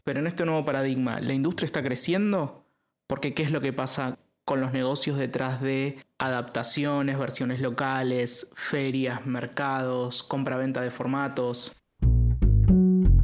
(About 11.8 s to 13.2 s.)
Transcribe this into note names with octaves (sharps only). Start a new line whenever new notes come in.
A#1
G#1
F#3
F1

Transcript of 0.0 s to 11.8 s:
Pero en este nuevo paradigma, ¿la industria está creciendo? Porque ¿qué es lo que pasa con los negocios detrás de adaptaciones, versiones locales, ferias, mercados, compra-venta de formatos?